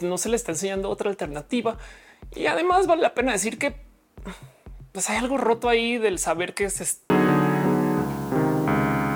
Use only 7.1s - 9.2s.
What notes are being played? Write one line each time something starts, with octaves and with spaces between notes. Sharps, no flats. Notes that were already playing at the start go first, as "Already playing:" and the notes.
Already playing: D3 F#3 B3 D#4 G#4
D3
F#3 B3 D#4 G#4
C#2
C3 D#3
C#2